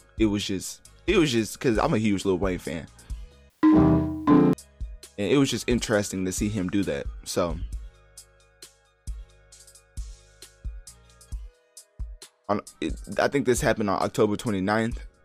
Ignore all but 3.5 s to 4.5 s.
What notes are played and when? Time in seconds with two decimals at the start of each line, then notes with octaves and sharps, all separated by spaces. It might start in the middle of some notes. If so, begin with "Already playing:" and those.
3.63 D#4
3.72 E2 C3 D#3 G3
4.27 D3 F3 G#3 C4 D4